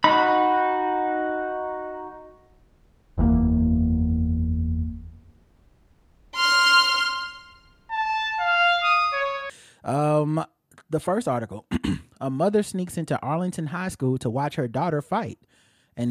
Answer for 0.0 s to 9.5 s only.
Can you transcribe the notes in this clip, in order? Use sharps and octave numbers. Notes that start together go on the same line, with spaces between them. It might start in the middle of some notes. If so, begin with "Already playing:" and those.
D#4 F#4 B5
F#1 E2 A2 A#3
C6 F6
A5
F5
D#6
C#5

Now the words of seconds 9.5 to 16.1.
Um, the first article: A mother sneaks into Arlington High School to watch her daughter fight, and